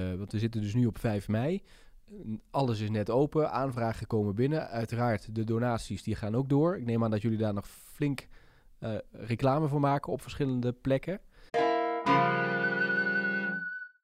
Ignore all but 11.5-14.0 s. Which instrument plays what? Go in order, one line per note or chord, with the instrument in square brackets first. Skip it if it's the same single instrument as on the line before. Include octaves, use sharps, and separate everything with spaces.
[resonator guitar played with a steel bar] A#3 E4 [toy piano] D#5 G#5
[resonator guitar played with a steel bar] C#3 F3 A#3 [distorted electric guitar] G3 [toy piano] B5 [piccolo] F#6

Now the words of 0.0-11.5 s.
want we zitten dus nu op 5 mei. Alles is net open, aanvragen komen binnen. Uiteraard, de donaties die gaan ook door. Ik neem aan dat jullie daar nog flink uh, reclame voor maken op verschillende plekken.